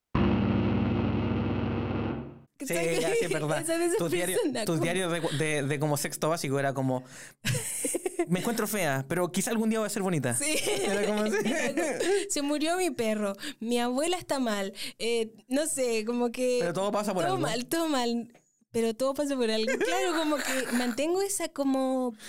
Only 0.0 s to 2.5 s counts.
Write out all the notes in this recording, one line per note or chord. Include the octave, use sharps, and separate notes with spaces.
C#2 G2 A#2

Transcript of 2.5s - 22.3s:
Sí, ya, sí, verdad. Tus diarios de, de- de como sexto básico era como. Me encuentro fea, pero quizá algún día va a ser bonita. Sí. Era como así. Se murió mi perro, mi abuela está mal, eh, no sé, como que... Pero todo pasa por todo algo. mal, todo mal, pero todo pasa por algo. Claro, como que mantengo esa como